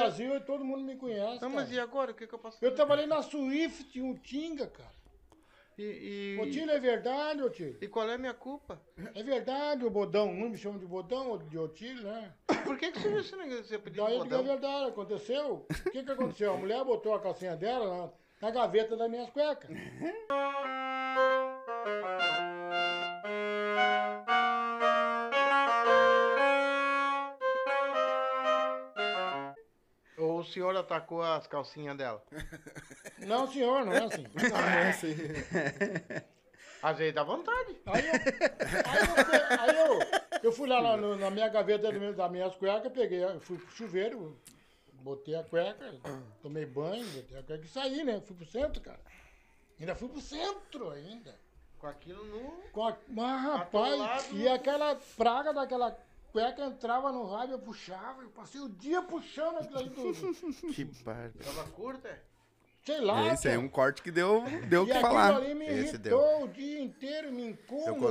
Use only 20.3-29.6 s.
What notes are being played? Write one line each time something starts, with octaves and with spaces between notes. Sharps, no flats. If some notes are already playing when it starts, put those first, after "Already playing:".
Already playing: C#4
C4
C5
A#3
G#3
F#3
F3 F5
D#3
F3
F5
G#3
F#5
A#3 F#5
A#3 D#5
C#4 C#5
C#4
A#3
A#3 C5
C#4
C5
C#4
C4 D#5
D#5
G#3 F5
F#3
C#3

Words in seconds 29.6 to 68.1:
Ou o senhor atacou as calcinhas dela? Não, senhor, não é assim. Às vezes dá vontade. Aí eu, aí eu, aí eu, eu fui lá na, na minha gaveta meu- das minhas cuecas, peguei, fui pro chuveiro, botei a cueca, tomei banho, botei a cueca e saí, né? Fui pro centro, cara. Ainda fui pro centro ainda. Com aquilo no. Com a, mas, rapaz, Atolado. e aquela praga daquela cueca entrava no rádio, eu puxava, eu passei o dia puxando aquilo aí tudo. Que barba. Tava curta? é? Sei lá, Esse aí é um corte que deu deu o que falar. ali me Esse irritou o dia inteiro, me Eu incomodou.